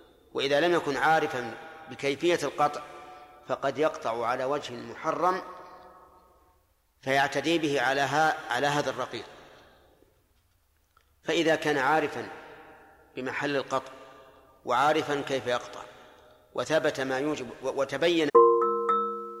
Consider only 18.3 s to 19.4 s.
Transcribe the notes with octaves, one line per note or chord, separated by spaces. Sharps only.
F4 A#4 C6
E6
E6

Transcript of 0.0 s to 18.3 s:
وإذا لم يكن عارفا بكيفية القطع فقد يقطع على وجه محرم فيعتدي به على على هذا الرقيق. فإذا كان عارفا بمحل القطع وعارفا كيف يقطع وثبت ما يوجب وتبين